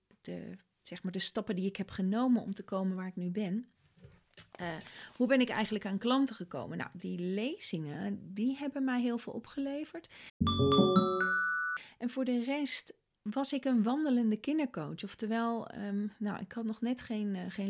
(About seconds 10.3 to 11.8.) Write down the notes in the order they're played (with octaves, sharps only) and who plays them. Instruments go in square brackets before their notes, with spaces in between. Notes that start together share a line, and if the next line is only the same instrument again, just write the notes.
[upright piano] F#1
[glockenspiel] D6
[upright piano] C#3
[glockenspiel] D6
[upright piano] F#3
[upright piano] F#3 [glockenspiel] E6
[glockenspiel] F#6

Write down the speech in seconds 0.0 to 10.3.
de, zeg maar de stappen die ik heb genomen om te komen waar ik nu ben. Uh, hoe ben ik eigenlijk aan klanten gekomen? Nou, die lezingen, die hebben mij heel veel opgeleverd.